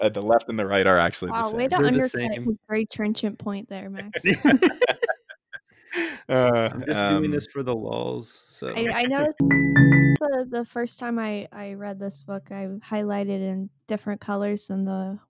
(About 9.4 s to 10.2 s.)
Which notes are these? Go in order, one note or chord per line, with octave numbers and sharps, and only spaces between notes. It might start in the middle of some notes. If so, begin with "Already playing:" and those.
Already playing: C#2 C#3 E3
B6
C#2 C#3 E3 A6
B6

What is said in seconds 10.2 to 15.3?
the, the first time I, I read this book, I highlighted in different colors than the